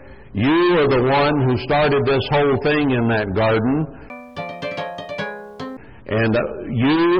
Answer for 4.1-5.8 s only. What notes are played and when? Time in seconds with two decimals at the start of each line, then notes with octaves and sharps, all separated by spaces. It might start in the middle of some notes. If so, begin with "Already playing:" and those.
Already playing: B3 D5
4.36 F3 D5
4.49 D#5
4.62 C5 D5
4.71 E5
4.77 F3 C#5 D#5
4.98 D#5
5.09 D5
5.18 G#3 B4 C#5
5.60 C4